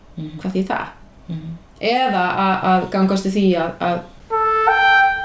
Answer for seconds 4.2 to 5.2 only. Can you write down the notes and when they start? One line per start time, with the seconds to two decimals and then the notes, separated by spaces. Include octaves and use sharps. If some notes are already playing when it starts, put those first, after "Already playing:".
4.32 A4
4.68 G5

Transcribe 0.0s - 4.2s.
Mhm. hvað því það Mhm. eða að, að gangast til því að, að,